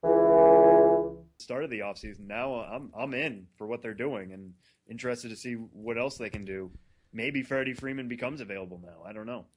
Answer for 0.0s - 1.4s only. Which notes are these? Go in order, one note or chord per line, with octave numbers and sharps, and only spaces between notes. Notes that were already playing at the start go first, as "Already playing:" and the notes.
C#2 E3